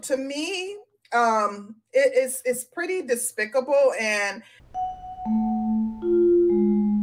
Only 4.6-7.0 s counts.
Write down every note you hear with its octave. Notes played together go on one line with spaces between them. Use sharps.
F#5
A3
F4
G#3